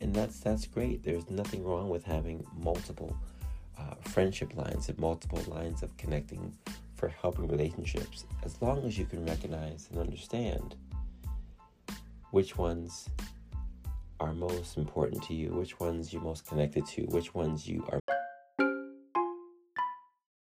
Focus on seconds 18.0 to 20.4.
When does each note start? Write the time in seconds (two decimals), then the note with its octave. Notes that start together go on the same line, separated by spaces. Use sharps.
18.08 C#5 F5 F#6 G6
18.59 C#4 G4 C5 F6 D7
19.15 F4 G#5 C6
19.76 B5 A6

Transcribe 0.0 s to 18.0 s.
And that's that's great. There's nothing wrong with having multiple uh, friendship lines and multiple lines of connecting for helping relationships, as long as you can recognize and understand which ones are most important to you, which ones you're most connected to, which ones you are